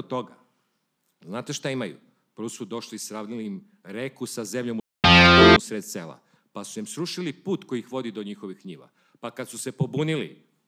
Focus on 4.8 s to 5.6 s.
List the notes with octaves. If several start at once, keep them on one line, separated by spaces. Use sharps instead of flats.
F2 F3
A3 E4 G4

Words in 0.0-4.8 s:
od toga? Znate šta imaju? Prvo su došli i sravnili im reku sa zemljom